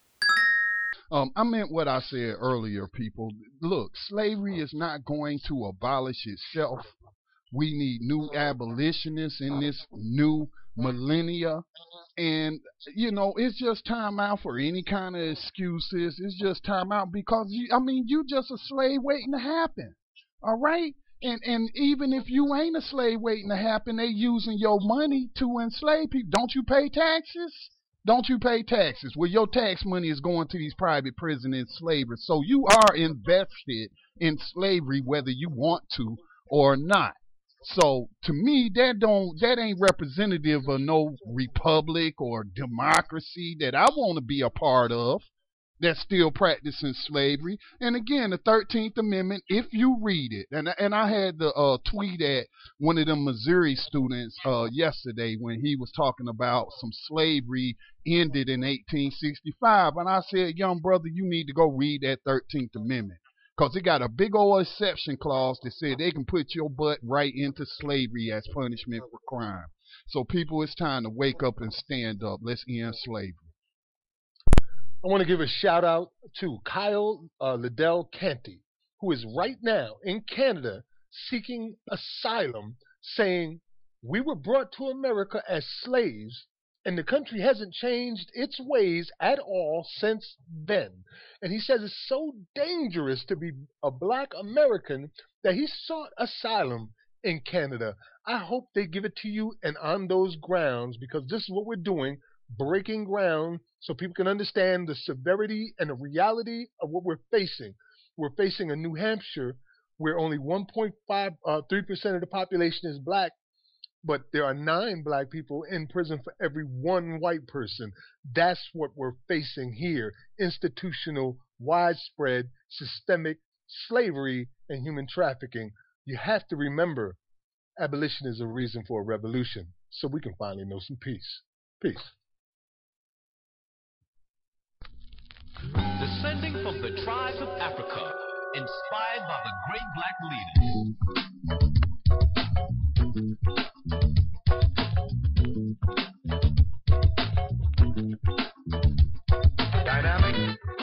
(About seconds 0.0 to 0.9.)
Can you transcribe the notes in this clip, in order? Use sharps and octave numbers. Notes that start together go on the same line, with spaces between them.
G#6
E6
A#6